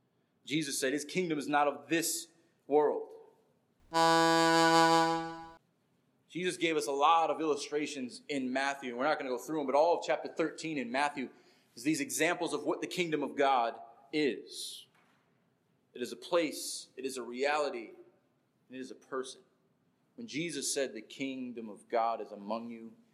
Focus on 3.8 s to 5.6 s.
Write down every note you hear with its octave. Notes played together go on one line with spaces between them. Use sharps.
E3